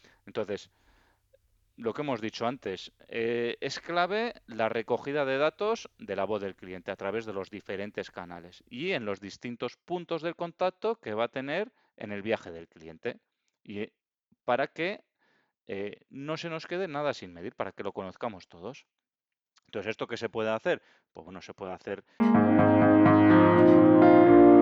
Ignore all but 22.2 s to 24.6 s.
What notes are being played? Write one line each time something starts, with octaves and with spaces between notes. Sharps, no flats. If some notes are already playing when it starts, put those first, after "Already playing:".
Already playing: G#3 A#3
G#2
C4 D#4
G#2
G#2
G#2
F3
A#2 C4 D#4
A#2
F4
A#2 A#3 D4